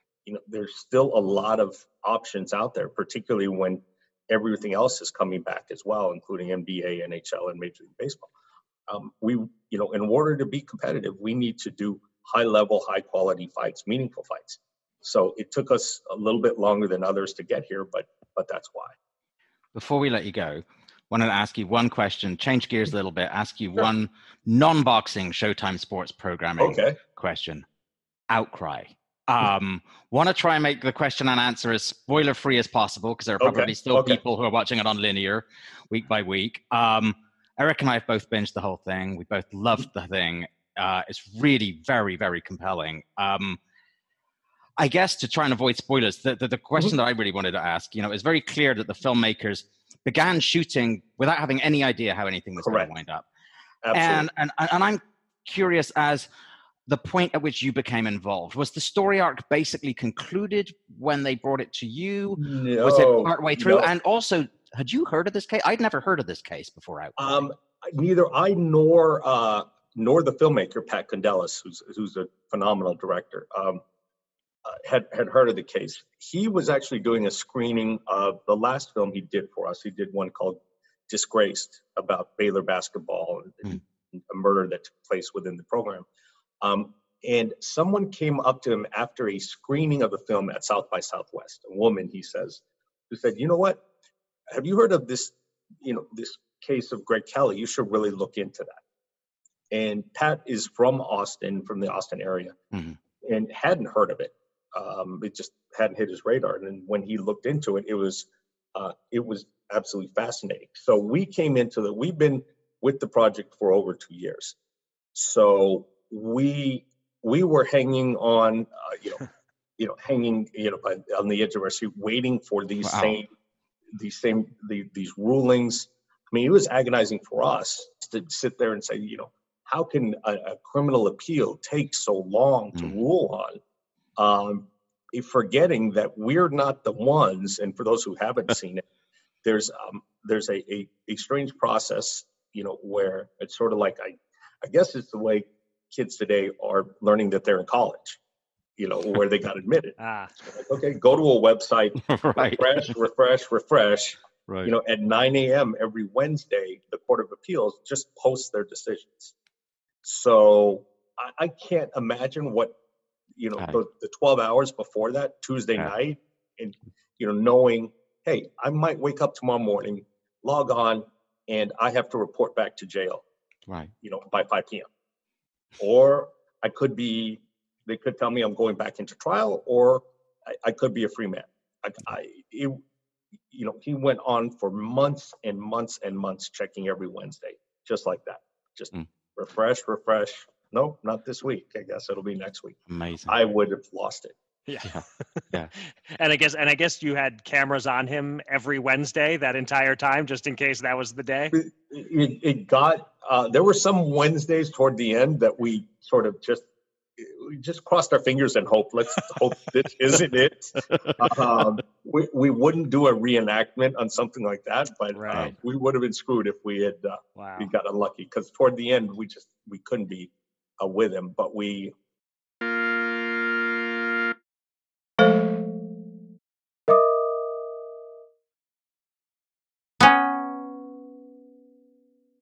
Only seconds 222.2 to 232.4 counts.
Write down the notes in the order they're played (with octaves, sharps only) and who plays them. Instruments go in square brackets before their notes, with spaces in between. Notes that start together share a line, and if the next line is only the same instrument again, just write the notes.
[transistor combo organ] A#3 F4
[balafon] F3 G#3 A3 A4 C5
[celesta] A#4 D#5 E5 D6 D#6
[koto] B3 C#4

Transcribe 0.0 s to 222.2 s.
You know, there's still a lot of options out there, particularly when everything else is coming back as well, including NBA, NHL, and Major League Baseball. Um, we, you know, in order to be competitive, we need to do high level, high quality fights, meaningful fights. So it took us a little bit longer than others to get here, but but that's why. Before we let you go, wanted to ask you one question, change gears a little bit, ask you sure. one non-boxing Showtime sports programming okay. question. Outcry. Um, want to try and make the question and answer as spoiler free as possible because there are probably okay. still okay. people who are watching it on linear week by week. Um, Eric and I have both binged the whole thing. We both loved the thing. Uh, it's really very, very compelling. Um, I guess to try and avoid spoilers, the, the, the question mm-hmm. that I really wanted to ask, you know, it's very clear that the filmmakers began shooting without having any idea how anything was going to wind up. And, and, and I'm curious as the point at which you became involved. Was the story arc basically concluded when they brought it to you? No, was it partway through? No. and also had you heard of this case? I'd never heard of this case before out um, neither i nor uh, nor the filmmaker pat Kondelis, who's who's a phenomenal director. Um, had had heard of the case he was actually doing a screening of the last film he did for us he did one called disgraced about baylor basketball and mm. a murder that took place within the program um, and someone came up to him after a screening of the film at South by Southwest. A woman, he says, who said, "You know what? Have you heard of this? You know this case of Greg Kelly? You should really look into that." And Pat is from Austin, from the Austin area, mm-hmm. and hadn't heard of it. Um, it just hadn't hit his radar. And when he looked into it, it was uh, it was absolutely fascinating. So we came into the. We've been with the project for over two years. So we we were hanging on, uh, you know, you know, hanging, you know, on the edge of our seat, waiting for these wow. same, these same, the, these rulings. I mean, it was agonizing for us to sit there and say, you know, how can a, a criminal appeal take so long to mm. rule on? Um, forgetting that we're not the ones, and for those who haven't seen it, there's um, there's a, a, a strange process, you know, where it's sort of like I, I guess it's the way kids today are learning that they're in college, you know, where they got admitted. ah. like, okay, go to a website, right. refresh, refresh, refresh. Right. You know, at 9 a.m. every Wednesday, the Court of Appeals just posts their decisions. So I, I can't imagine what, you know, the, the, 12 hours before that, Tuesday yeah. night, and, you know, knowing, hey, I might wake up tomorrow morning, log on, and I have to report back to jail. Right. You know, by 5 p.m or I could be, they could tell me I'm going back into trial, or I, I could be a free man. I, I it, you know, he went on for months and months and months checking every Wednesday, just like that. Just mm. refresh, refresh. Nope, not this week. I guess it'll be next week. Amazing. I would have lost it. Yeah. yeah. and I guess and I guess you had cameras on him every Wednesday that entire time just in case that was the day. It, it, it got uh, there were some Wednesdays toward the end that we sort of just we just crossed our fingers and hope. Let's hope this isn't it. Um, we, we wouldn't do a reenactment on something like that, but uh, right. uh, we would have been screwed if we had uh, wow. we got unlucky because toward the end we just we couldn't be uh, with him. But we